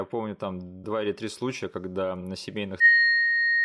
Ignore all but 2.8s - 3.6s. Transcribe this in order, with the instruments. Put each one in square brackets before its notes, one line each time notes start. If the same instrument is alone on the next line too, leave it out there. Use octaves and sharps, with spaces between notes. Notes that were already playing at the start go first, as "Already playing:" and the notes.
Already playing: [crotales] A#6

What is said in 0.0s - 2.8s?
помню там два или три случая, когда на семейных